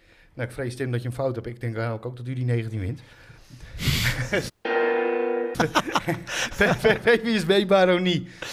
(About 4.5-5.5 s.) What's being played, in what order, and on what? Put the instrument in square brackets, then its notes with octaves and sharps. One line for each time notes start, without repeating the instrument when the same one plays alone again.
[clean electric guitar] B3 F4 A#4 G5